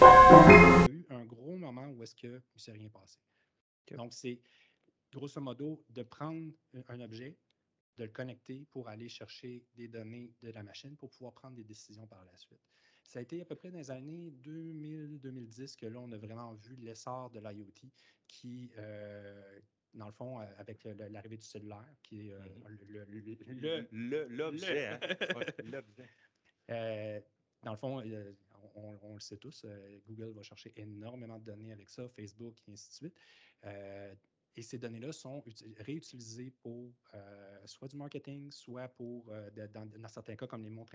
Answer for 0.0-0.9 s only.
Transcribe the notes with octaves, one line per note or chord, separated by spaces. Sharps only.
C5 F#5 G#6
D#3 F3 E4 C5
F2 F#3 G#4 C7 D#7